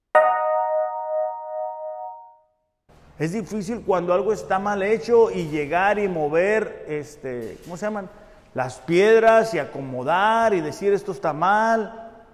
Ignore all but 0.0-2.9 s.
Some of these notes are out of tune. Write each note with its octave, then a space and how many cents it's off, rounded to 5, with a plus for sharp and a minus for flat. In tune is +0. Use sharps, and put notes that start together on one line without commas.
D#5 +0 F#5 -10 A#5 +0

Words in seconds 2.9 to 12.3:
Es difícil cuando algo está mal hecho y llegar y mover, este, ¿cómo se llaman? Las piedras y acomodar y decir esto está mal.